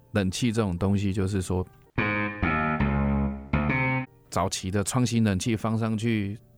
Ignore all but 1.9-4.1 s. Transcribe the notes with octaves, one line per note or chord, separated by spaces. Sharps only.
G#2
D#2
C#2
D2
C3